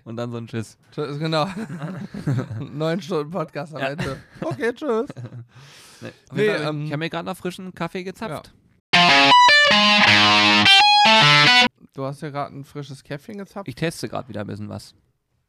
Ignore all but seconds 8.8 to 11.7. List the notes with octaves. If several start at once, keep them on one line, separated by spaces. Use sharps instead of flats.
F3
C#3
B5
D5
G#3
G#2
G4
G#5
A3
D3
B3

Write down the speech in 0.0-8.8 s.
und dann so ein Tschüss. Tschüss, genau. Neun Stunden Podcast am Ende. Okay, tschüss. Nee, Nee, Fall, ähm, ich habe mir gerade noch frischen Kaffee gezapft.